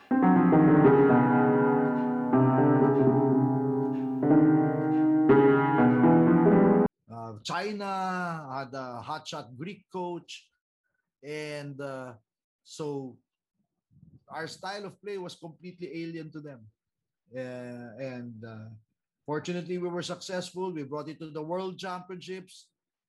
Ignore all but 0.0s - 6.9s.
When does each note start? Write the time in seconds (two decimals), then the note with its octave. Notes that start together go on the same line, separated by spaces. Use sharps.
0.11 C4
0.22 F#3
0.36 F3
0.52 D#3
0.68 D3
0.84 C#3
1.09 B2
2.33 C3
2.58 D3
2.81 C#3
2.99 C3
3.07 C#3
3.32 C3
4.23 D3
4.30 D#3
5.29 C#3
5.78 B2
6.03 E3
6.27 F3
6.46 G#3
6.52 G3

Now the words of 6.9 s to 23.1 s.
Uh, China had a hotshot Greek coach, and uh, so our style of play was completely alien to them. Uh, and uh, fortunately, we were successful. We brought it to the World Championships,